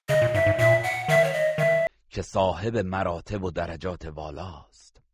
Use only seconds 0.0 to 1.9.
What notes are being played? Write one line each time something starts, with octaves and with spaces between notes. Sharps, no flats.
C#3 D#5
A#2
G#2 E5
G#2
A#2 E5
F#5
D#3 E5
C#5
D#5
D#3 E5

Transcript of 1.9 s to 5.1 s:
که صاحب مراتب و درجات والاست.